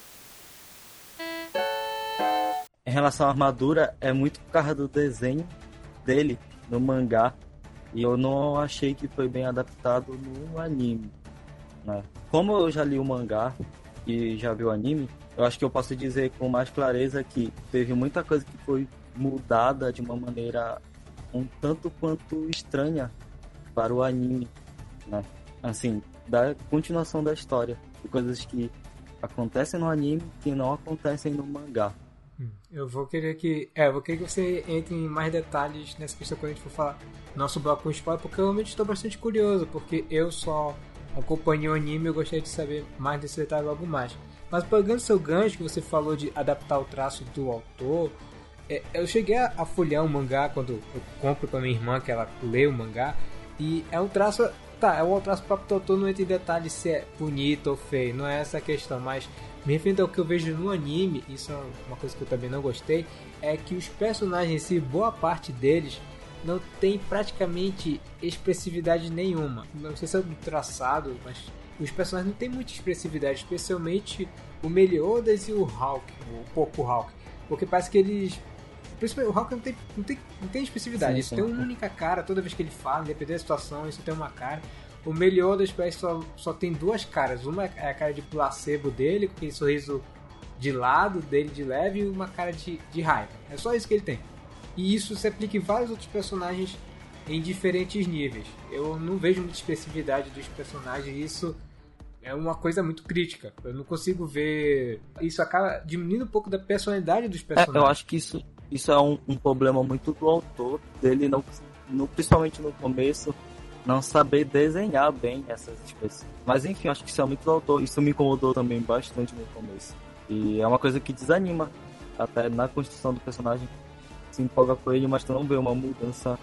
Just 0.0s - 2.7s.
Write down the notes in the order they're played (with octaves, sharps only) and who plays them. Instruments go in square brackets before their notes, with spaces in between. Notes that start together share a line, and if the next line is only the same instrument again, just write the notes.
[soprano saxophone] E4
[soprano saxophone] A4 [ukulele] C#5 F#5
[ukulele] D#4 C5 E5 [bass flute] F#5